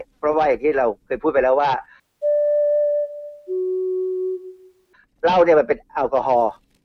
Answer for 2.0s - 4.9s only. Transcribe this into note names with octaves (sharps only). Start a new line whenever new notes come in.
D5
F#4